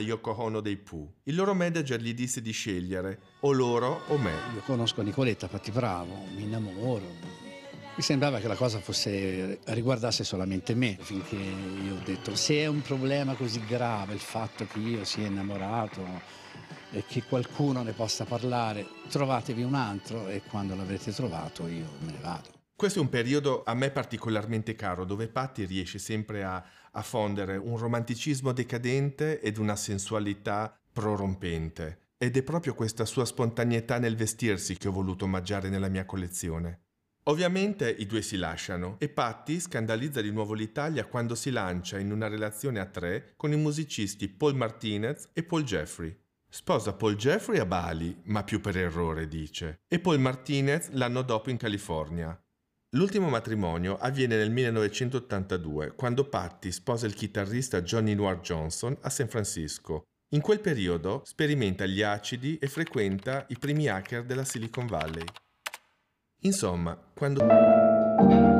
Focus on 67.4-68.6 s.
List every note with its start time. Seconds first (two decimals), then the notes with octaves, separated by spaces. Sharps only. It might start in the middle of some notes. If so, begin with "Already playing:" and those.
Already playing: A2 E3 A#3 E4 D5
67.50 E5
67.67 F5
68.18 E2 D3 G3 A#3 C#4 G5
68.31 F5
68.44 F5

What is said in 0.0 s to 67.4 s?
Yoko Ono dei Pooh. Il loro manager gli disse di scegliere o loro o me. Io conosco Nicoletta Patti Bravo, mi innamoro, mi sembrava che la cosa fosse, riguardasse solamente me, finché io ho detto se è un problema così grave il fatto che io sia innamorato e che qualcuno ne possa parlare, trovatevi un altro e quando l'avrete trovato io me ne vado. Questo è un periodo a me particolarmente caro, dove Patti riesce sempre a, a fondere un romanticismo decadente ed una sensualità prorompente. Ed è proprio questa sua spontaneità nel vestirsi che ho voluto omaggiare nella mia collezione. Ovviamente i due si lasciano e Patti scandalizza di nuovo l'Italia quando si lancia in una relazione a tre con i musicisti Paul Martinez e Paul Jeffrey. Sposa Paul Jeffrey a Bali, ma più per errore dice, e Paul Martinez l'anno dopo in California. L'ultimo matrimonio avviene nel 1982, quando Patti sposa il chitarrista Johnny Noir Johnson a San Francisco. In quel periodo sperimenta gli acidi e frequenta i primi hacker della Silicon Valley. Insomma, quando